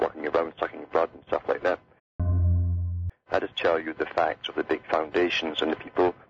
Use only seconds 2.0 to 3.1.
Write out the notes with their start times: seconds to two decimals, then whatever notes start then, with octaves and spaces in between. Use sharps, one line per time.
2.20 F2